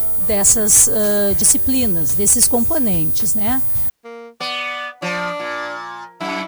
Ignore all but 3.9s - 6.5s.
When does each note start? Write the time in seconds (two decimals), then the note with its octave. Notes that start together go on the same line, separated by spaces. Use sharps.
4.04 A#3
4.40 B3 D5
5.02 F3 D4
5.40 A#2
6.20 F#2 E4